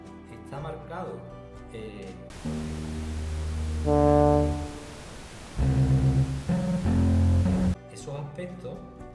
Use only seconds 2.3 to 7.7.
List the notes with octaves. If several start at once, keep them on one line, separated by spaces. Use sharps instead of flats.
D#2
D3
C#2 C3
F3 G3
F2 A3 B3 C4
E1 B1 F2 F#3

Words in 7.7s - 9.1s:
esos aspectos,